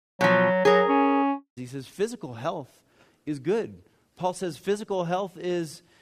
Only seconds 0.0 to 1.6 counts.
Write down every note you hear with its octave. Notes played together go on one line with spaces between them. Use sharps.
B2 F3 F#3
F#3 G#4 A#4
C#4